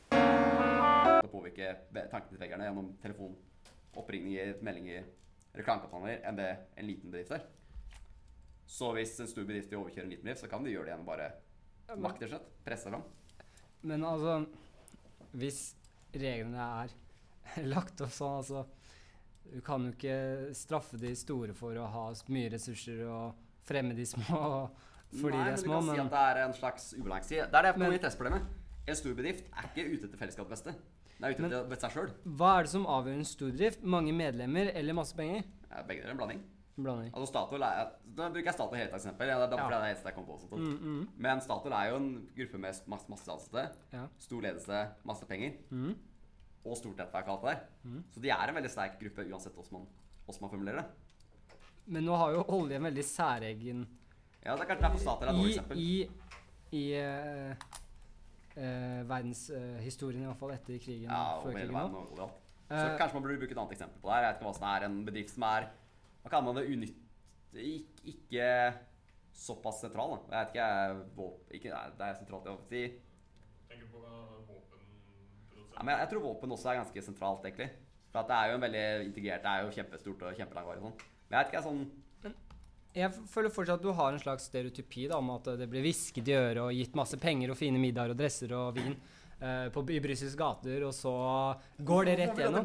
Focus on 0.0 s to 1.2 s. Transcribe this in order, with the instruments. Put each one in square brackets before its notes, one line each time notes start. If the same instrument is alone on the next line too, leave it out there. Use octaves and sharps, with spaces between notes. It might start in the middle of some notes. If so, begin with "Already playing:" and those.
[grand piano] E2 D3 A#3 C#4
[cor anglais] B3
D4
[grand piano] C#4 F#4 [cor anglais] E4